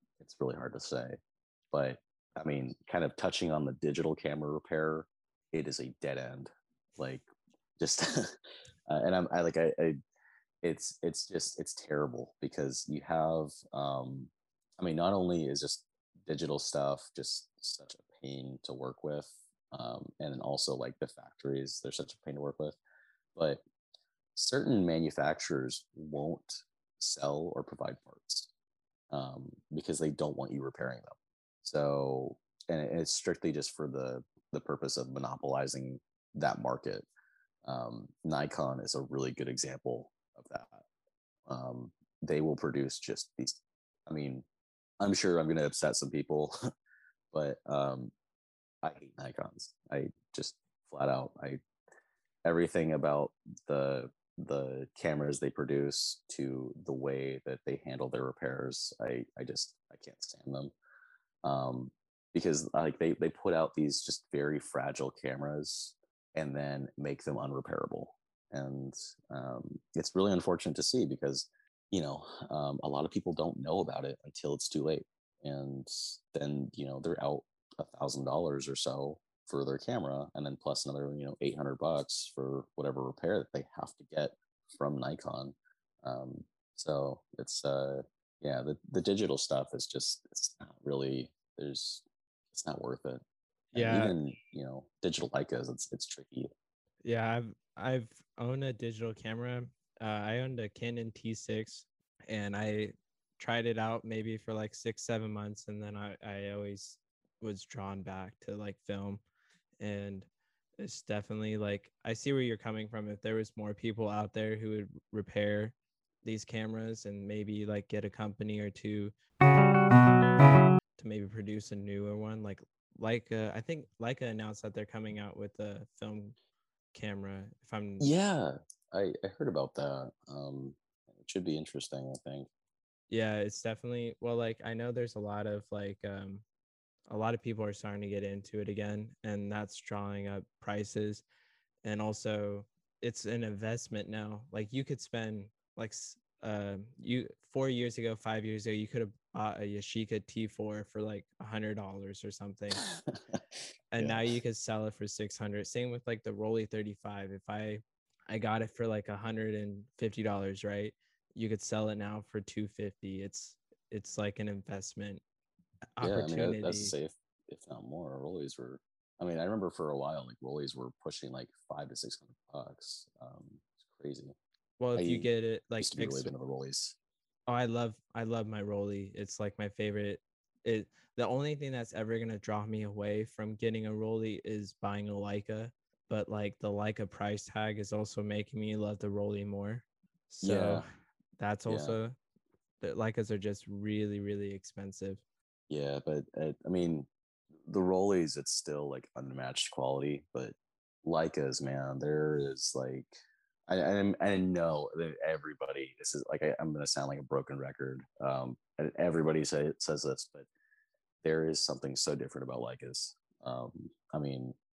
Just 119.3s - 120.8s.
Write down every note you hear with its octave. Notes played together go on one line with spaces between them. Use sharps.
C#3 F#4
G3
F#4
B2 F#4
F#3
B3
C#3 E4
F#3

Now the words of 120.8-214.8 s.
to maybe produce a newer one, like like uh, I think Leica announced that they're coming out with a film camera. If I'm yeah, I I heard about that. Um, should be interesting. I think. Yeah, it's definitely well. Like I know there's a lot of like um a lot of people are starting to get into it again and that's drawing up prices and also it's an investment now like you could spend like uh you four years ago five years ago you could have bought a yashica t4 for like a hundred dollars or something and yeah. now you could sell it for 600 same with like the Rollei 35 if i I got it for like a hundred and fifty dollars, right? You could sell it now for two fifty. It's it's like an investment opportunity. Yeah, I mean that's safe, if not more. Rolleis were. I mean, I remember for a while, like Rolleis were pushing like five to six hundred bucks. Um, it's crazy. Well, if I you get it like used to be really into Rolleis. Oh, I love I love my Rollei. It's like my favorite. It the only thing that's ever gonna draw me away from getting a Rollei is buying a Leica, but like the Leica price tag is also making me love the Rollei more. So Yeah. That's Yeah. also the Leicas are just really really expensive. Yeah, but uh, I mean, the Rolleis, it's still like unmatched quality. But Leicas, man, there is like, I I, I know that everybody. This is like I, I'm gonna sound like a broken record. Um, and everybody say says this, but there is something so different about Leicas. Um, I mean,